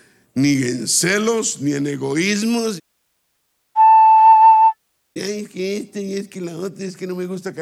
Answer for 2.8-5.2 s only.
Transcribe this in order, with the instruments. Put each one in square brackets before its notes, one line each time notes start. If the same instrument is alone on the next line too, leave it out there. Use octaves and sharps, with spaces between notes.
[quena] A5